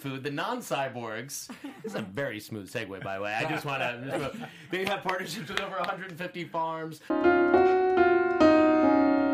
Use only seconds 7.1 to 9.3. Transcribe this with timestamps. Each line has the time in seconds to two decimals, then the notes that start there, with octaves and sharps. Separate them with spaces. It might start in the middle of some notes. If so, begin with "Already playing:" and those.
Already playing: C#4 D#4 F4
7.24 F4
7.54 F#4
7.97 F4
8.40 D#4
8.83 C#4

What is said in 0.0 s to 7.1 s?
food, the non-cyborgs. This is a very smooth segue, by the way. I just want to. They have partnerships with over 150 farms.